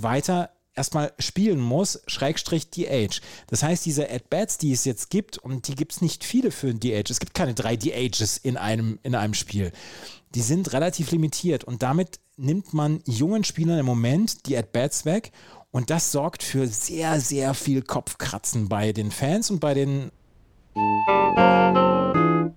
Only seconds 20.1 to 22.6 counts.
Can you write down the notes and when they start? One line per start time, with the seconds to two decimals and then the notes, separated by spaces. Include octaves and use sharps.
20.76 G#2 A5
21.08 F#1 G3
21.37 F#3 A#3 C#4 C5
21.75 C4
22.14 E3 D4 F4 G#4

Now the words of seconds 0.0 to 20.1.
weiter erstmal spielen muss, Schrägstrich DH. Das heißt, diese At-Bats, die es jetzt gibt, und die gibt es nicht viele für ein DH, es gibt keine drei DHs in einem, in einem Spiel, die sind relativ limitiert und damit nimmt man jungen Spielern im Moment die At-Bats weg und das sorgt für sehr, sehr viel Kopfkratzen bei den Fans und bei den